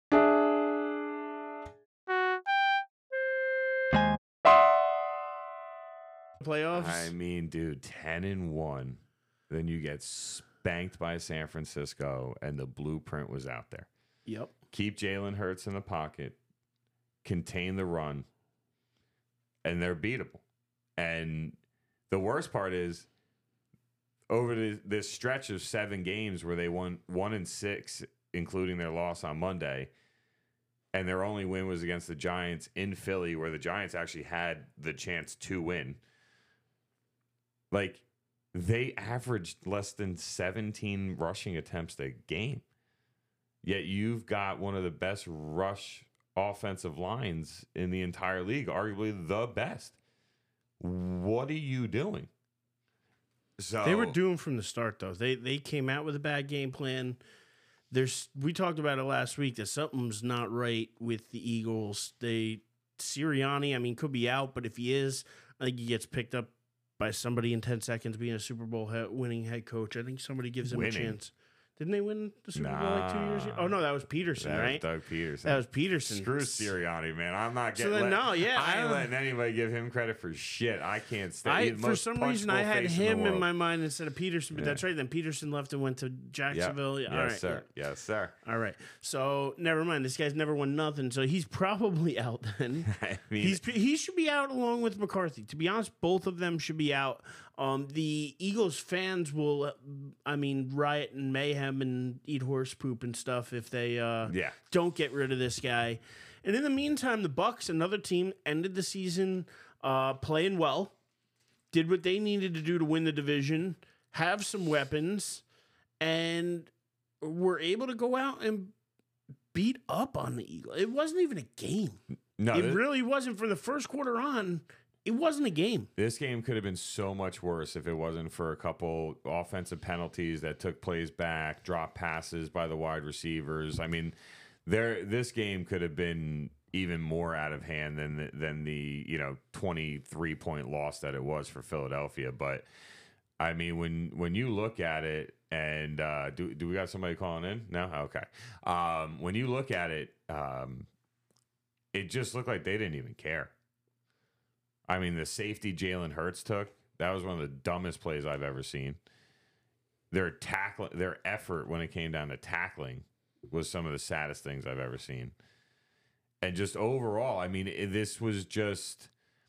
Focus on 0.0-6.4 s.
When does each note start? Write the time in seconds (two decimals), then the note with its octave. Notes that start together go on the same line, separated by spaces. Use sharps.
0.12 D4 G#4 E5
2.09 F#4
2.48 G5
3.13 C5
3.93 D#2 G#3 G#5
4.45 D5 E5 F#5 C6 D#6